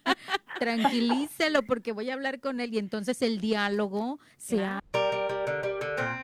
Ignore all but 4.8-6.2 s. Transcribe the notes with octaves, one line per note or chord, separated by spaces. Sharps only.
G3 A#4
G3
G3
D3
G3
D3
A#2 C4